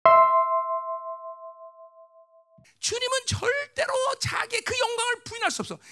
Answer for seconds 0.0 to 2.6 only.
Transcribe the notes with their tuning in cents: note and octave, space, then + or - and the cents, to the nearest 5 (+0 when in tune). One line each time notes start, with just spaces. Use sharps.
E5 +0 C6 -5